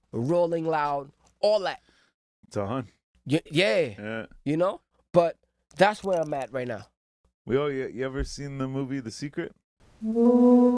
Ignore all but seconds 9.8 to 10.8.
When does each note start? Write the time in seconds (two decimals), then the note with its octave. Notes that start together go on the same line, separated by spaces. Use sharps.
10.01 A3
10.14 A#3
10.25 B3